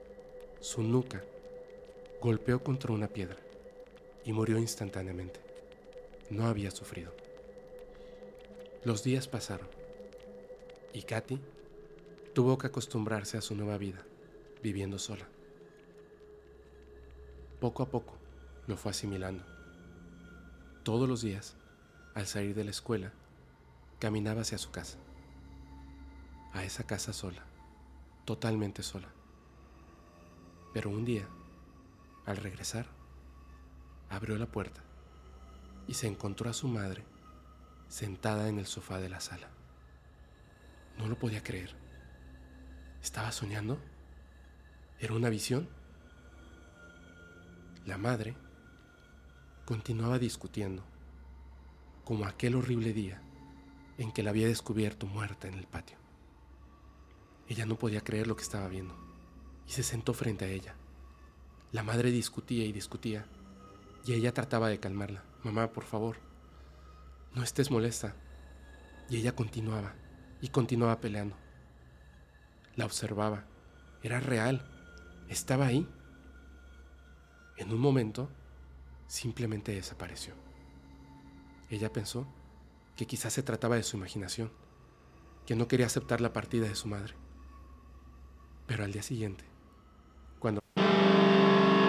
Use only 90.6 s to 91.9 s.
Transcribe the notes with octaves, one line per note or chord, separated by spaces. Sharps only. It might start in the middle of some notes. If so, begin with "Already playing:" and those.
G3 A3